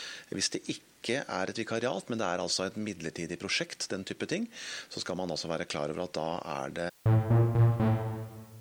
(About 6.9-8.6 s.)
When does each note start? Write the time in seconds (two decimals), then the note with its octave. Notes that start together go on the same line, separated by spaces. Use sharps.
7.06 A2
7.30 A#2
7.55 A#2
7.80 A2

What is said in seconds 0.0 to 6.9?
Hvis det ikke ikke er et vikariat, men det er altså et midlertidig prosjekt, den type ting, så skal man også være klar over at da er det